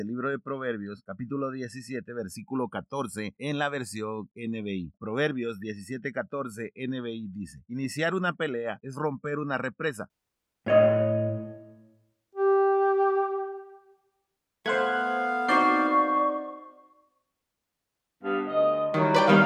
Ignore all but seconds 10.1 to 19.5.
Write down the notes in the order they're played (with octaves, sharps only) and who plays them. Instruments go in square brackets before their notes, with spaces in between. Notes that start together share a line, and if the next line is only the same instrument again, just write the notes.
[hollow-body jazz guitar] A2 C#5 D#5
[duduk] G4
[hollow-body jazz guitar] A3 [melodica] B3 F5 [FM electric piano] C5 F#6 G#6
[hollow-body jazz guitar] C4 D#4 F#4 [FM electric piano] D5 G6 C7 [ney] C#6
[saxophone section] G2 B3 F5
D2 D#5
[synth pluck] D#3 [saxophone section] F#3 G3 E4
[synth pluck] B4 D5 G5
[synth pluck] D#3 G3 B3 [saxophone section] F5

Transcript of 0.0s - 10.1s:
el libro de Proverbios, capítulo 17, versículo 14, en la versión NBI. Proverbios 17, 14, NBI dice, iniciar una pelea es romper una represa.